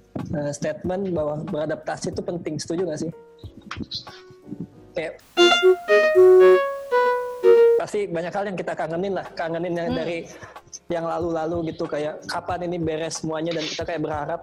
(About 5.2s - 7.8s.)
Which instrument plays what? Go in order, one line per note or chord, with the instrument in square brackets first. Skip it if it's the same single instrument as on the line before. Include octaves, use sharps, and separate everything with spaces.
[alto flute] F4 [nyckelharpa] F5
[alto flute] F#4
[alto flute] G#4 [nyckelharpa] D#5
[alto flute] F#4
[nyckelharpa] C#5
B4
[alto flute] F#4 [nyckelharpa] A#4